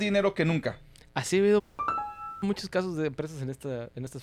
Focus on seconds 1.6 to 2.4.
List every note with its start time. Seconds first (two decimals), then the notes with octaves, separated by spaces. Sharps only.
1.79 D6
1.88 E6
1.98 G#5